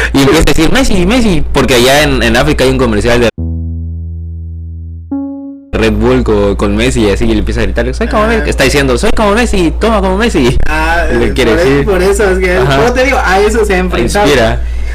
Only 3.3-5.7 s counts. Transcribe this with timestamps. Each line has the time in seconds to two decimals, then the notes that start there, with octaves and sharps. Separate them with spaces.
3.38 E2
5.11 C#4